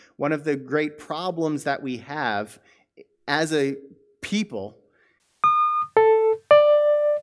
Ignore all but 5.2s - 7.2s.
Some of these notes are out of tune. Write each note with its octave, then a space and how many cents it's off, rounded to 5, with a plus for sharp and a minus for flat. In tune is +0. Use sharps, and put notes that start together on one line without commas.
D#6 -35
A4 +5
D5 +10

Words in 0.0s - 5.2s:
One of the great problems that we have as a people